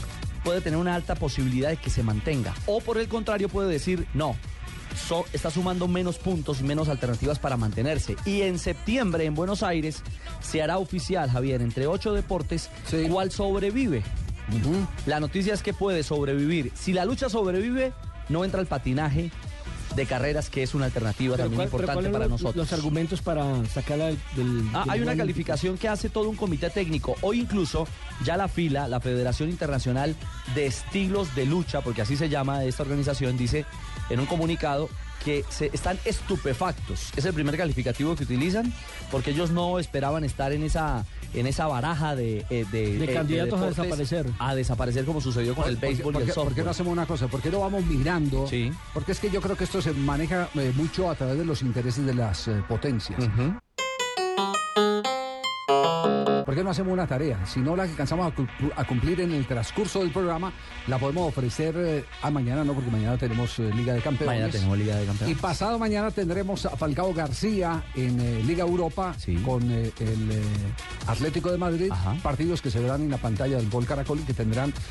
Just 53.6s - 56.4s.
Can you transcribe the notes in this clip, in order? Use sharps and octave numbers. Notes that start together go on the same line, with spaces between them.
C5
B4
F#4
G3
D#5
G#3
C4
C6
C#3
E3
C#2
C#2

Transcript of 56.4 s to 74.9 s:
¿Por qué no hacemos una tarea? Si no la alcanzamos a, cu- a cumplir en el transcurso del programa, la podemos ofrecer eh, a mañana, no, porque mañana tenemos Liga de Campeones. Mañana tenemos Liga de Y Campeones. pasado mañana tendremos a Falcao García en eh, Liga Europa Sí. con eh, el eh, Atlético de Madrid, Ajá. partidos que se verán en la pantalla del Gol Caracol y que tendrán